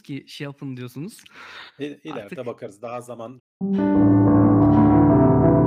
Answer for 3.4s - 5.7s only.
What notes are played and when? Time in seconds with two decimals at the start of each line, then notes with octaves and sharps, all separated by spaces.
3.61 G3
3.78 D4
3.95 A1
4.11 D4
4.27 A1
4.43 A2
4.60 D2
4.77 D2
4.92 E3
5.10 C3
5.26 D2
5.43 E3